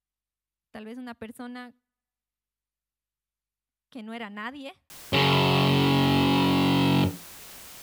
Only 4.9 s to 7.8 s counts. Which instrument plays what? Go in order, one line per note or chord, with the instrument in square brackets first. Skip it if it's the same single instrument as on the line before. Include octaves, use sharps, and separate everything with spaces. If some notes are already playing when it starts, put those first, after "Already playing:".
[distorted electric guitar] F#2 C#3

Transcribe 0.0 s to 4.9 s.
tal vez una persona que no era nadie,